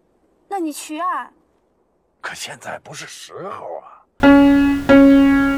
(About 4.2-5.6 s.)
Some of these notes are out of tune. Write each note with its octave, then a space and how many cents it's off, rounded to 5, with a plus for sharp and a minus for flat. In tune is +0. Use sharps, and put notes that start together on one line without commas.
C#4 +20
C#4 -10